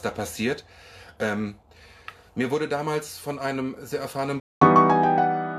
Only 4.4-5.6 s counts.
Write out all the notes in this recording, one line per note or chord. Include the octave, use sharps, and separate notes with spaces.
E3 G3 B3 D#4 C#6
C#6
G#5
G5
F#5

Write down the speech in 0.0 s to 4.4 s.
da passiert. Ähm, mir wurde damals von einem sehr erfahrenen